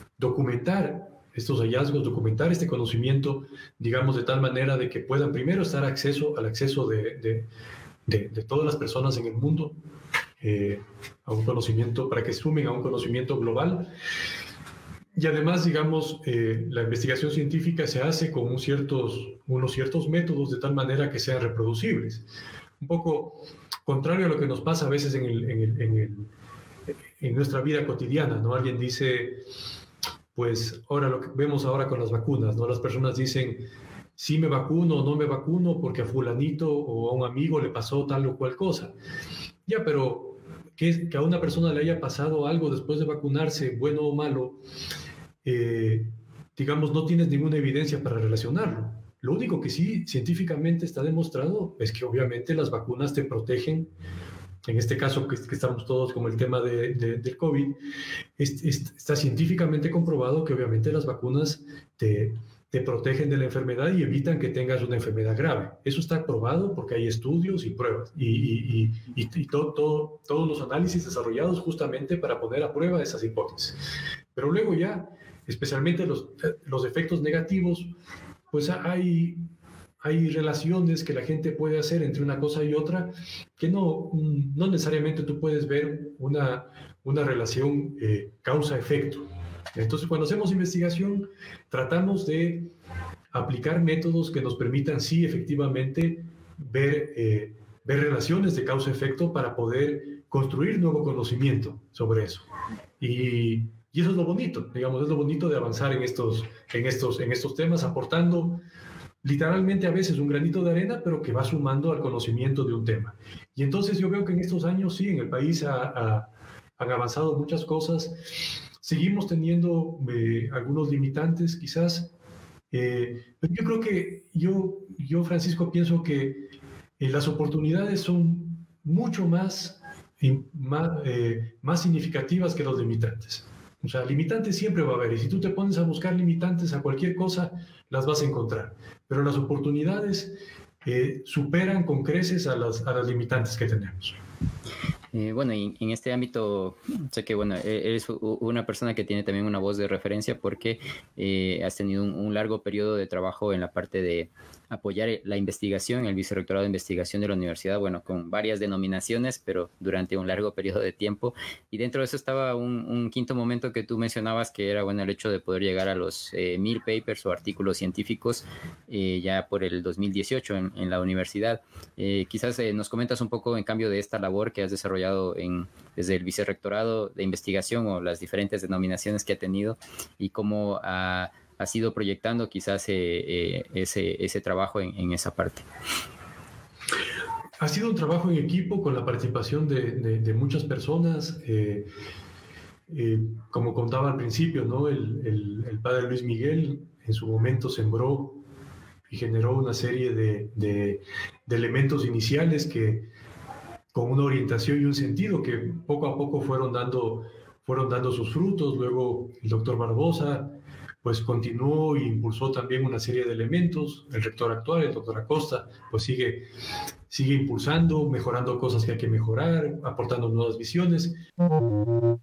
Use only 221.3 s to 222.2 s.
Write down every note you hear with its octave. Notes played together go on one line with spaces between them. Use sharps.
F3
D#3
A#2
G#2
A#2
A#2